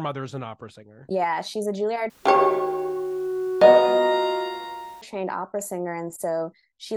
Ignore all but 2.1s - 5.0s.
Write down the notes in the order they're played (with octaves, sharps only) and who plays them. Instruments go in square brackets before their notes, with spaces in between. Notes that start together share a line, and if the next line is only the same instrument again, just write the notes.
[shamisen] D#3 G4 C#5 [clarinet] F#4
[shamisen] B3 [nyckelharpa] F4 A#5 [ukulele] D#5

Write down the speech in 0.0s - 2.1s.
mother is an opera singer. Yeah, she's a Juilliard